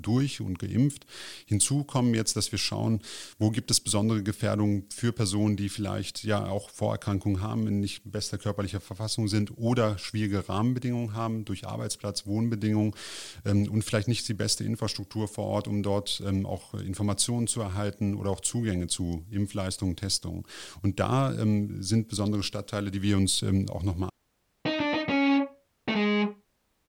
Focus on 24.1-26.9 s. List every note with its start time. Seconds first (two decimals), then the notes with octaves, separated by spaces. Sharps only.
24.66 D#4
24.80 D4
24.94 D#4
25.09 C#4
25.88 A3
25.95 G#3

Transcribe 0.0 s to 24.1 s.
durch und geimpft. Hinzu kommen jetzt, dass wir schauen, wo gibt es besondere Gefährdungen für Personen, die vielleicht ja auch Vorerkrankungen haben, in nicht bester körperlicher Verfassung sind oder schwierige Rahmenbedingungen haben durch Arbeitsplatz, Wohnbedingungen ähm, und vielleicht nicht die beste Infrastruktur vor Ort, um dort ähm, auch Informationen zu erhalten oder auch Zugänge zu Impfleistungen, Testungen. Und da ähm, sind besondere Stadtteile, die wir uns ähm, auch nochmal